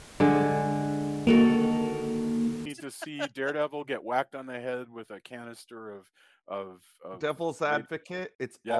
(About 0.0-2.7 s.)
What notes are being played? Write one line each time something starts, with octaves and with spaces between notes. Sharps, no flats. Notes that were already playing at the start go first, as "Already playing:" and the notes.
D3 G#3
D#3 A#3 F#4 A4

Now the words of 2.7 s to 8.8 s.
need to see Daredevil get whacked on the head with a canister of of, of Devil's advocate, it's Yeah.